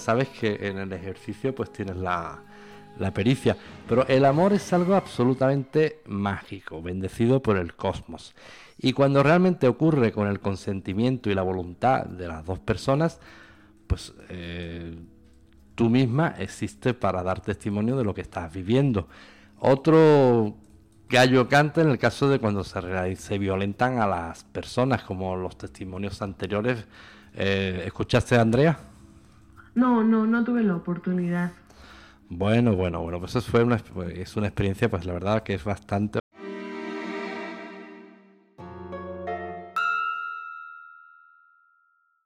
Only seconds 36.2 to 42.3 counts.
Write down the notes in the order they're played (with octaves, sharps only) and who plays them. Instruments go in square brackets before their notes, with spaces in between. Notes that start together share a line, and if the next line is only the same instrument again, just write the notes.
[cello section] G3 A#3 D#4 E4 G4
[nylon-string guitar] F2 F3 F#3
[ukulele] C#5
A4 D#5 F5
[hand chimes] E6 F6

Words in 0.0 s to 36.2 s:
sabes que en el ejercicio pues tienes la, la pericia. Pero el amor es algo absolutamente mágico, bendecido por el cosmos. Y cuando realmente ocurre con el consentimiento y la voluntad de las dos personas, pues eh, tú misma existes para dar testimonio de lo que estás viviendo. Otro gallo canta en el caso de cuando se, se violentan a las personas, como los testimonios anteriores. Eh, ¿Escuchaste, Andrea? No, no, no tuve la oportunidad. Bueno, bueno, bueno, pues eso fue una, es una experiencia, pues la verdad que es bastante,